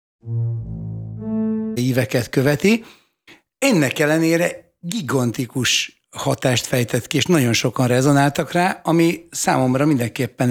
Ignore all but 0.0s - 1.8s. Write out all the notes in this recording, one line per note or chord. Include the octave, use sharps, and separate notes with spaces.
A#2
A1
A3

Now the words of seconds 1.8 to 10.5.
íveket követi. Ennek ellenére gigantikus hatást fejtett ki, és nagyon sokan rezonáltak rá, ami számomra mindenképpen